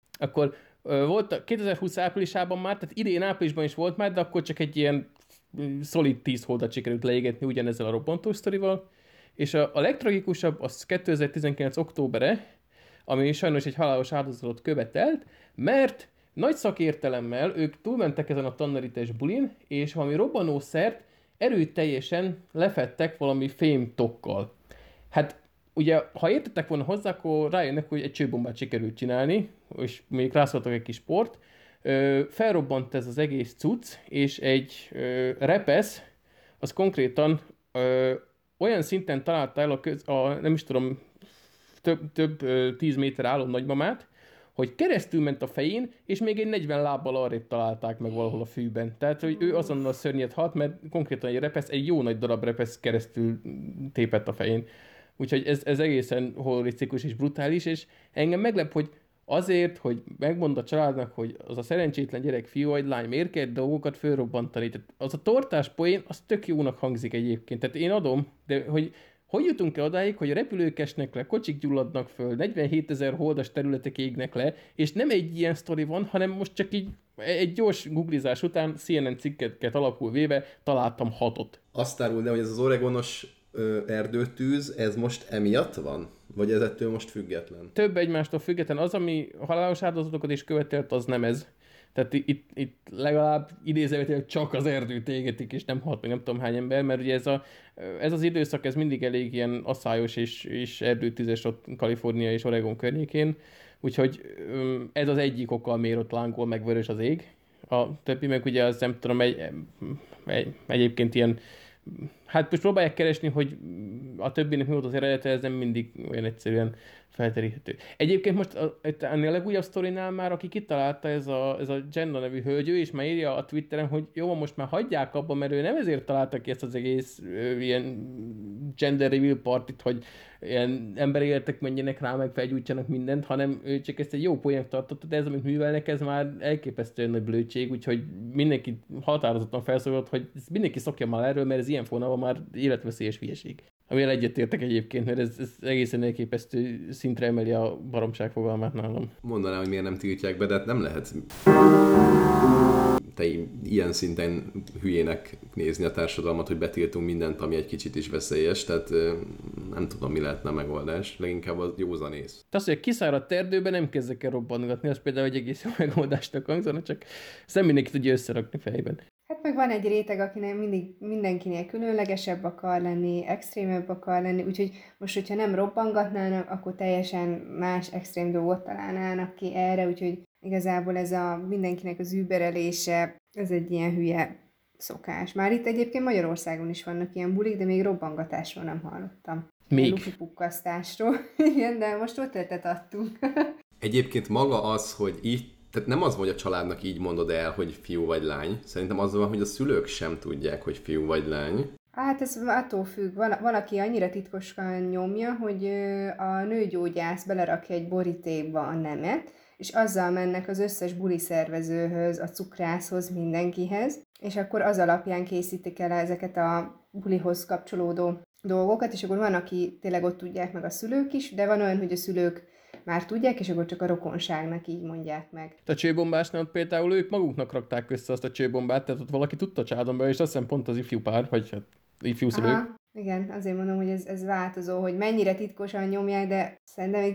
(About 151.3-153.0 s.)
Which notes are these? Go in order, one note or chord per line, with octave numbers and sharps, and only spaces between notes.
D#3 G3
D2
C3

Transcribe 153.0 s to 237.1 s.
te ilyen szinten hülyének nézni a társadalmat, hogy betiltunk mindent, ami egy kicsit is veszélyes, tehát nem tudom, mi lehetne a megoldás, leginkább az józanész. Az, hogy a kiszáradt erdőben nem kezdek el robbangatni, az például egy egész jó megoldásnak hangzana, csak szem mindenki tudja összerakni fejben. Hát meg van egy réteg, akinek mindig mindenkinél különlegesebb akar lenni, extrémebb akar lenni, úgyhogy most, hogyha nem robbangatnának, akkor teljesen más extrém dolgot találnának ki erre, úgyhogy igazából ez a mindenkinek az überelése, ez egy ilyen hülye szokás. Már itt egyébként Magyarországon is vannak ilyen bulik, de még robbangatásról nem hallottam. Még? Lufi pukkasztásról. Igen, de most ott adtunk. Egyébként maga az, hogy itt tehát nem az, hogy a családnak így mondod el, hogy fiú vagy lány. Szerintem az van, hogy a szülők sem tudják, hogy fiú vagy lány. Hát ez attól függ. Valaki annyira titkosan nyomja, hogy a nőgyógyász belerakja egy borítékba a nemet, és azzal mennek az összes buli szervezőhöz, a cukrászhoz, mindenkihez, és akkor az alapján készítik el ezeket a bulihoz kapcsolódó dolgokat, és akkor van, aki tényleg ott tudják meg a szülők is, de van olyan, hogy a szülők már tudják, és akkor csak a rokonságnak így mondják meg. A csőbombásnál például ők maguknak rakták össze azt a csőbombát, tehát ott valaki tudta csádomba, és azt hiszem pont az ifjú pár, vagy hát ifjú szülők. Aha, igen, azért mondom, hogy ez, ez változó, hogy mennyire titkosan nyomják, de szerintem egy